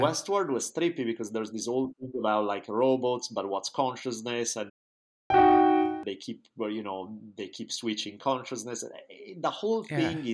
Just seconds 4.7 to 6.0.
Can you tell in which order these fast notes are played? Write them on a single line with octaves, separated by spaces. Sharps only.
G5 F#4 D#4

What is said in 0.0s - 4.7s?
Westworld was trippy because there's this whole thing about like robots, but what's consciousness, and